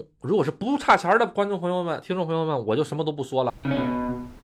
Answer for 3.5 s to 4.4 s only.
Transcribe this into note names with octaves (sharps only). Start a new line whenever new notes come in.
C#3
C#4
B2